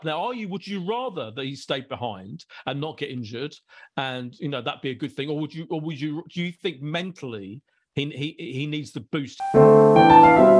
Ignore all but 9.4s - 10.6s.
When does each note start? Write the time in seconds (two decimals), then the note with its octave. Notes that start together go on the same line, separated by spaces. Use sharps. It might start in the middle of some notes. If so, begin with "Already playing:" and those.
Already playing: G5
9.54 D3 A3 C4
9.95 E3 B3 D4 G5
10.10 A5
10.23 F5
10.36 B2 G3 C4 E5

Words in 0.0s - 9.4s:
Now, are you? Would you rather that he stayed behind and not get injured, and you know that be a good thing, or would you? Or would you? Do you think mentally he he he needs the boost?